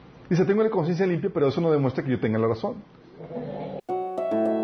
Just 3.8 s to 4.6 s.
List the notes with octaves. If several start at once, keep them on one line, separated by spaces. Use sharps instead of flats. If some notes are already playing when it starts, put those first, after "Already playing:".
F#3 F#5
E5
A2
E5